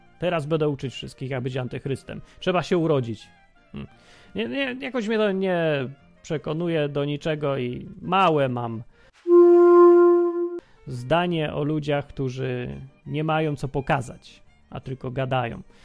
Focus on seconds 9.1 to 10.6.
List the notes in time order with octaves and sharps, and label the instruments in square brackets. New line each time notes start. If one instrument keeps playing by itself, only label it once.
[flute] F4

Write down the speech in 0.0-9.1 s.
teraz będę uczyć wszystkich, jak być antychrystem. Trzeba się urodzić. Hmm. Nie, nie, jakoś mnie to nie przekonuje do niczego i małe mam